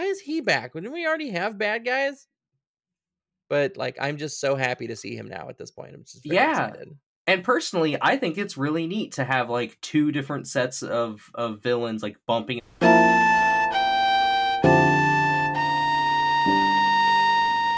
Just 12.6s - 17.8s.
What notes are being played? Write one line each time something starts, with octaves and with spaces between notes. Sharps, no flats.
F3 A#3 E4 A5
G5
D3 F3 C4 E4 G4 A5
A#5
G3 D4 G4